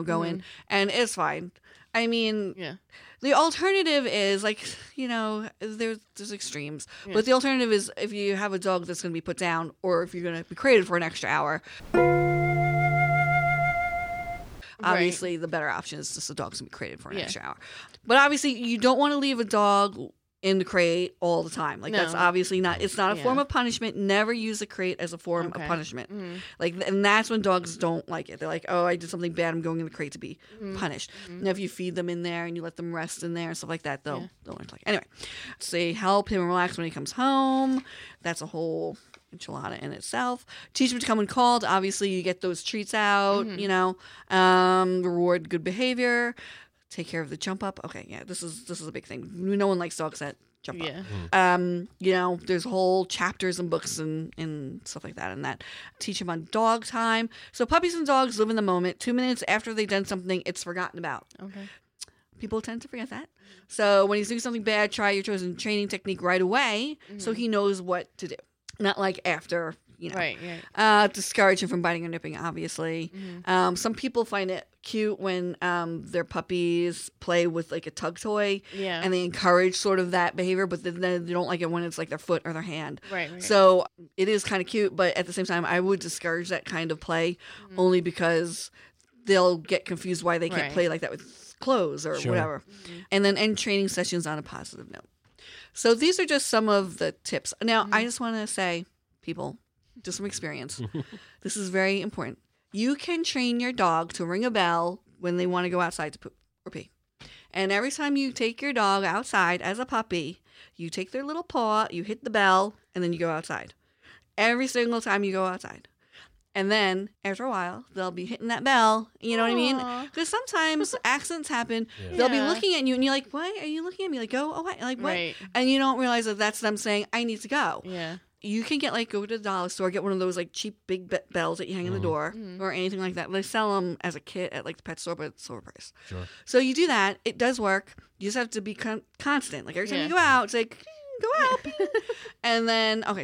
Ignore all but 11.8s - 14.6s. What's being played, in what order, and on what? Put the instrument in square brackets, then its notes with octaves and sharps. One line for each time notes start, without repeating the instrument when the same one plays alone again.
[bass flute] D3 [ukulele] F4 B4 [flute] F5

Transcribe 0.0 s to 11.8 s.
go in, Mm-hmm. and it's fine. I mean, yeah the alternative is like you know there's there's extremes, Yeah. but the alternative is if you have a dog that's going to be put down, or if you're going to be created for an extra hour.